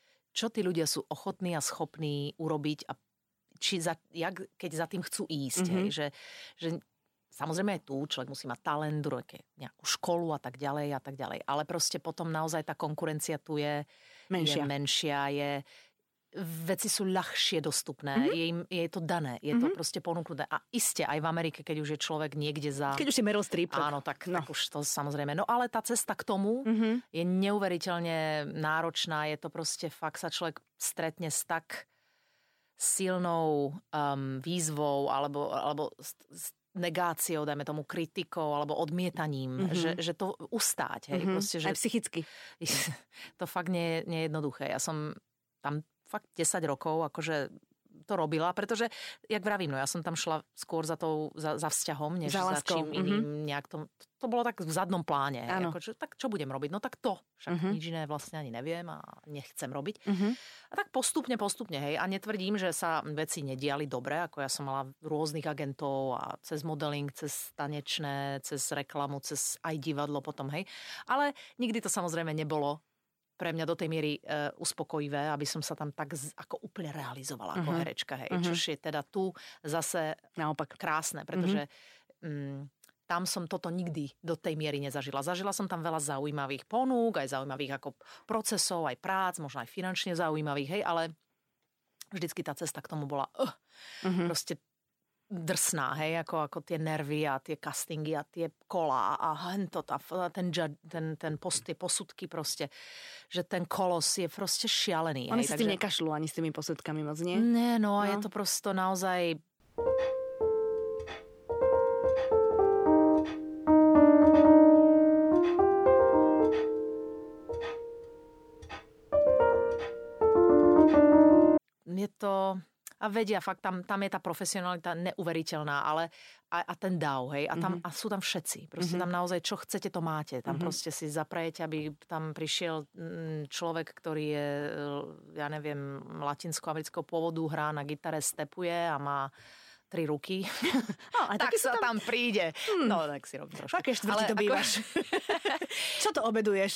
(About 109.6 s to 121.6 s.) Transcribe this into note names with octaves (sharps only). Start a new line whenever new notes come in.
A#4
C5
A4
A#4
C5
A#4
C5
A4
A4
G4
D#4
D#4
D4
D#4
D4
D#4
F4
G4
C5
A#4
D#4
A4
A#4
D5
C5
A#4
A#4
A4
F4
D4
F4
D#4
D4
D#4
F4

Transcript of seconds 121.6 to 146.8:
je to a vedia, fakt tam, tam je tá profesionalita neuveriteľná, ale a, a ten dav, hej, a, tam, mm-hmm. a sú tam všetci. Proste mm-hmm. tam naozaj, čo chcete, to máte. Tam mm-hmm. proste si zaprajete, aby tam prišiel mm, človek, ktorý je, ja neviem, latinsko-amerického pôvodu, hrá na gitare, stepuje a má tri ruky, No, a tak sa sú tam príde. No, tak si robím trošku. Aké štvrti to ako- bývaš? Čo to obeduješ?